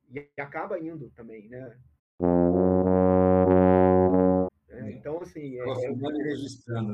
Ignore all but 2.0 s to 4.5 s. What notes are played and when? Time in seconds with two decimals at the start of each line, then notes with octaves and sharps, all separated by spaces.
2.21 F2
2.53 F#2
2.84 F#2
3.47 F#2
4.09 F#2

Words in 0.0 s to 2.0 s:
E acaba indo também, né?